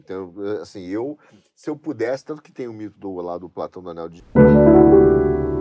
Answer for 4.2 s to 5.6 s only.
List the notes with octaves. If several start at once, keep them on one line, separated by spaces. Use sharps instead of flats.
D2 D3 F#3 A3 B4
D5
E4
F#4
G4